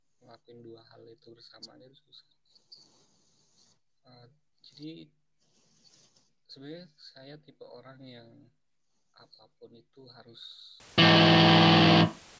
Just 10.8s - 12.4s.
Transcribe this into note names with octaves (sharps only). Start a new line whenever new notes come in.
G#2 E3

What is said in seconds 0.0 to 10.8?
ngelakuin dua hal itu bersamaan itu susah. Uh, jadi sebenarnya saya tipe orang yang apa pun itu harus